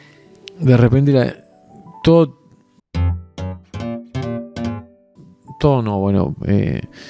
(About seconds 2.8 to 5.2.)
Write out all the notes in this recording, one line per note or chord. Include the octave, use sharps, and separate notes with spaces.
F2
F#2
G#2
A#2
C3
A#2
A#2
G#2